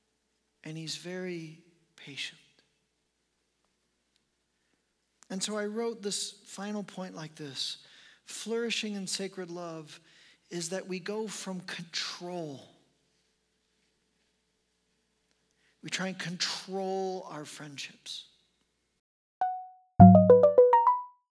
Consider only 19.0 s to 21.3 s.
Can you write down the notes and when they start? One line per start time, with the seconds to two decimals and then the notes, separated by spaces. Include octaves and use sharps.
19.41 F#5
20.00 G#2 F#3 F5
20.15 D#5
20.30 B4
20.43 D5
20.58 B4
20.73 A#5
20.87 B5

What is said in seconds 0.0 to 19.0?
and he's very patient. And so I wrote this final point like this flourishing in sacred love is that we go from control We try and control our friendships